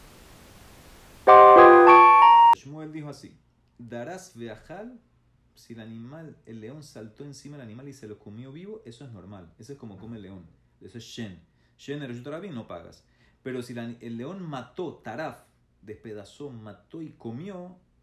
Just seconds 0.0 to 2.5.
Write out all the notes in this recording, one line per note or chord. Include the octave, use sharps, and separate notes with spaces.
G4 C5 D#5 F#5 C6 D6
F4 B4 G5 D#6 G#6
A5 C#6 D7
A#5